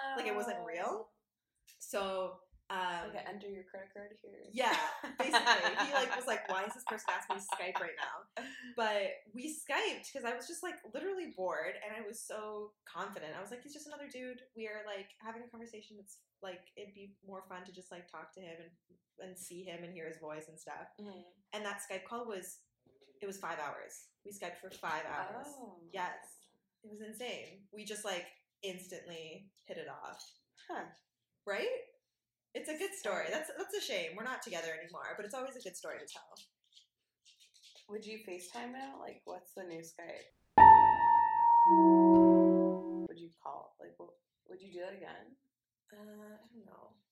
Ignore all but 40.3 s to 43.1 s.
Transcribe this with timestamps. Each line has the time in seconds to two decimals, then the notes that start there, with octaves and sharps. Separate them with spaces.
40.58 A5 A#5
41.68 F#3 E4